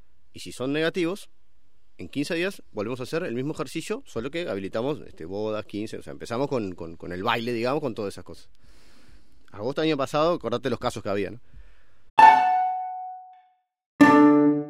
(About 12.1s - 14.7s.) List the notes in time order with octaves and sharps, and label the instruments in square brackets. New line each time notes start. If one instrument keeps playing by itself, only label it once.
[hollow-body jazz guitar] F#5 A5
D3 D4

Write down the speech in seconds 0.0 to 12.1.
y si son negativos, en 15 días volvemos a hacer el mismo ejercicio, solo que habilitamos este, bodas, 15, o sea, empezamos con, con, con el baile, digamos, con todas esas cosas. Agosto del año pasado, acordate los casos que había, ¿no?